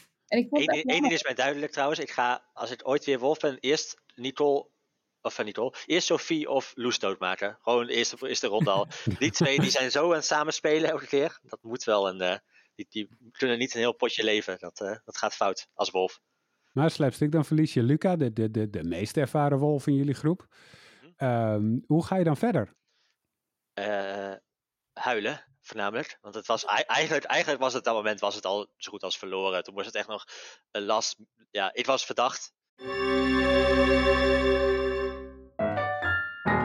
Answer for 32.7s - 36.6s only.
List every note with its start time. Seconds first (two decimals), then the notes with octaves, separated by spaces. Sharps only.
32.84 C2 C4 G4 C#5 A6
35.59 G#2 E5
35.76 D5 F#5
36.02 F6 G#6 A6
36.45 G1 E2 B2 G#3 G#4 A#6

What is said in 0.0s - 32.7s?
En ik vond Eén wel- ding is mij duidelijk trouwens. Ik ga, als het ooit weer wolf ben, eerst Nicole, of van Nicole, eerst Sophie of Loes doodmaken. Gewoon de eerste, eerste ronde al. Die twee die zijn zo aan het samenspelen elke keer. Dat moet wel een, eh, die, die kunnen niet een heel potje leven. Dat, eh, dat gaat fout als wolf. Maar Slapstick, dan verlies je Luca, de, de, de, de meest ervaren wolf in jullie groep. Ehm, hoe ga je dan verder? eh, huilen, voornamelijk. Want het was ei- eigenlijk, eigenlijk was het dat moment was het al zo goed als verloren. Toen was het echt nog een last. Ja, ik was verdacht.